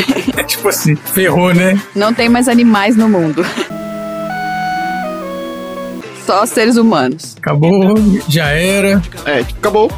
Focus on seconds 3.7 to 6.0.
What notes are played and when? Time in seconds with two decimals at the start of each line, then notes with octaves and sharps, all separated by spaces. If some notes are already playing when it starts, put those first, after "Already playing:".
Already playing: E3 G#3 D#4 E5
4.29 F#5
4.66 F#3 B3 E4
5.03 D#5
5.22 C#5
5.76 C#5